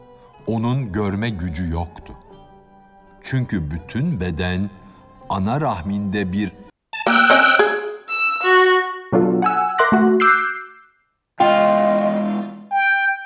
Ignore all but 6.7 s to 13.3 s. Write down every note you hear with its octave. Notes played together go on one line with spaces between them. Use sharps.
A5
A#3 G5 E6 F#6
C4 C#4 D#5
G#4
E6
F#4
B2 F#3 D4 F4 A4
F#5 G#5 E6
A#4 E5 C6 D6 F#6 A#6
A3 F#4
D6 E6 F#6 G6 C7
E2 G#3 F4 D#5 F5 G5
G5